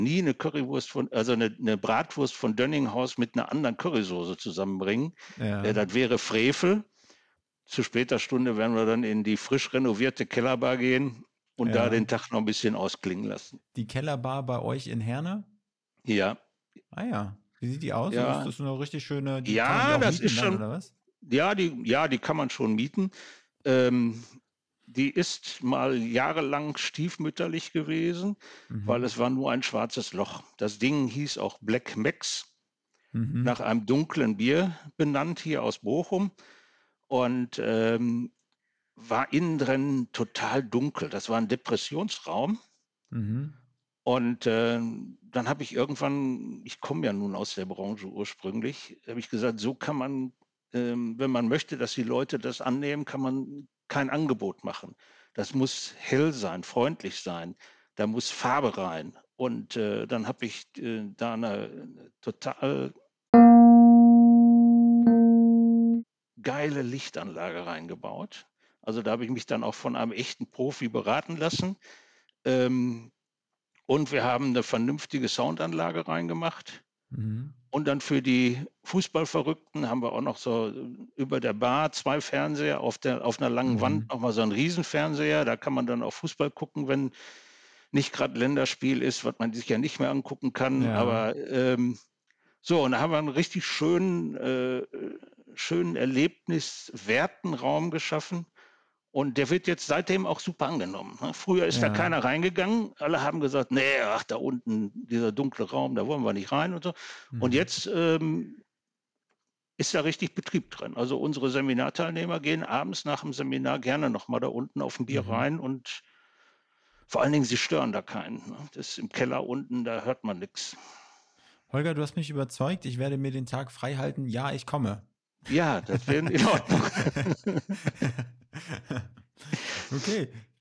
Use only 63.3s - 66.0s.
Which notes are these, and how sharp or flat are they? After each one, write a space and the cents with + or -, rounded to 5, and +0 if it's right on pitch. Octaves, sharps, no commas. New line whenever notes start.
A#3 +15
A#3 -15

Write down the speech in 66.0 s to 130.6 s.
geile Lichtanlage reingebaut. Also da habe ich mich dann auch von einem echten Profi beraten lassen. Ähm, und wir haben eine vernünftige Soundanlage reingemacht. Mhm. Und dann für die Fußballverrückten haben wir auch noch so über der Bar zwei Fernseher, auf, der, auf einer langen mhm. Wand nochmal so einen Riesenfernseher. Da kann man dann auch Fußball gucken, wenn nicht gerade Länderspiel ist, was man sich ja nicht mehr angucken kann. Ja. Aber ähm, so, und da haben wir einen richtig schönen, äh, schönen erlebniswerten Raum geschaffen. Und der wird jetzt seitdem auch super angenommen. Ne? Früher ist ja. da keiner reingegangen. Alle haben gesagt, nee, ach, da unten, dieser dunkle Raum, da wollen wir nicht rein und so. Mhm. Und jetzt ähm, ist da richtig Betrieb drin. Also unsere Seminarteilnehmer gehen abends nach dem Seminar gerne nochmal da unten auf ein Bier mhm. rein und vor allen Dingen, sie stören da keinen. Ne? Das ist im Keller unten, da hört man nichts. Holger, du hast mich überzeugt. Ich werde mir den Tag frei halten. Ja, ich komme. Ja, das wäre in Ordnung. okay.